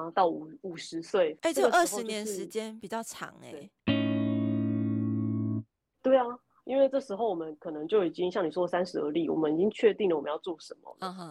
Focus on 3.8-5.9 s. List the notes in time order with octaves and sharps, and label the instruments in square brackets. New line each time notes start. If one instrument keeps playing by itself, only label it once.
[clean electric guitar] A2 C#4 D#4